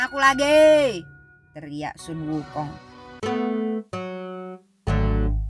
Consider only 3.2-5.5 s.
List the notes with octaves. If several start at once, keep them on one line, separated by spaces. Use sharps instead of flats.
A3 B3
F#3
G#1 D3 F#3 A3